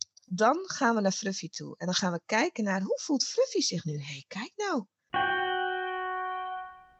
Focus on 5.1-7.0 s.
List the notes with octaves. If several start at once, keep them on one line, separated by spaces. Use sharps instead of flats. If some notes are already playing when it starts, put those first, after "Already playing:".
F#4 G5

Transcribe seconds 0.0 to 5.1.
dan gaan we naar Fluffy toe en dan gaan we kijken naar hoe voelt Fluffy zich nu? Hé, hey, kijk nou,